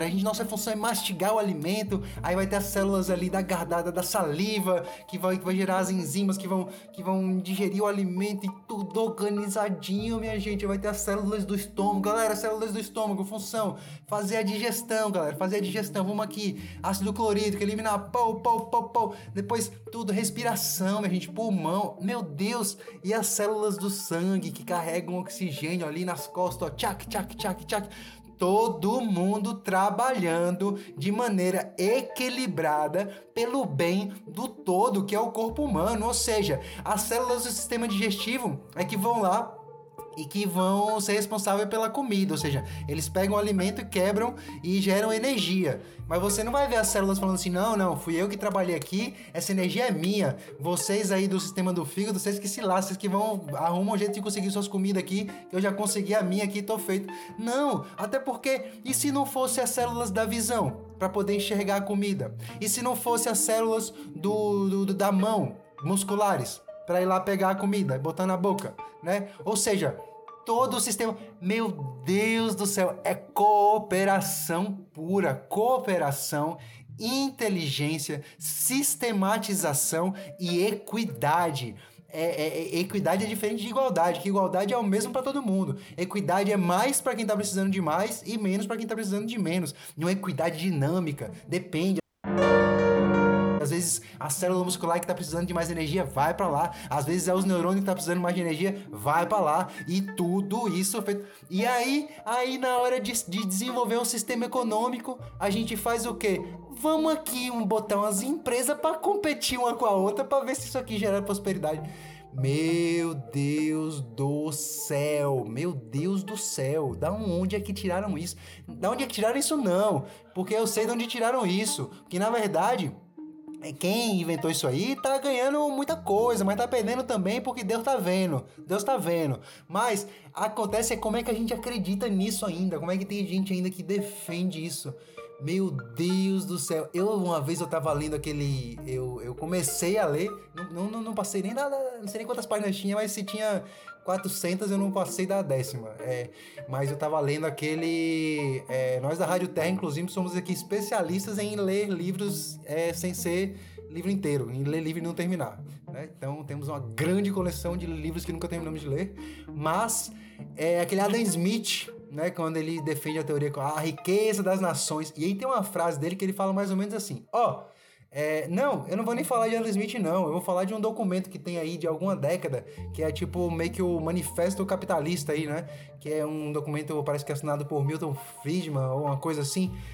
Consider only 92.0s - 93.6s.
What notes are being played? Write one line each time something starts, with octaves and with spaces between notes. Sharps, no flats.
G2 D3 F3
C#5
A#4 D5
C#5
A#4
G2 D3 F3 C#5
A#4
C#5